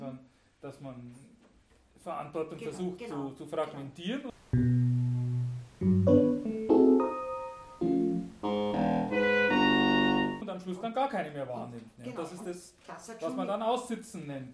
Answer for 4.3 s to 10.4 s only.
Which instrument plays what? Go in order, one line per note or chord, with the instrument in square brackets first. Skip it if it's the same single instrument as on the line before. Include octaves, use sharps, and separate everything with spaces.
[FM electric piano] B2
G2 F#3
D#3 B3 D4 B4 C#5
A3
C4 D#4 E4 F#4 G#4 A4
C5 A#5 D#6
F3 A3 C#4 F4
[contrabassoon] G#2
E1
[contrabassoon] G#2 [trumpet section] B4
[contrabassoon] G1 [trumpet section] F#4 A#5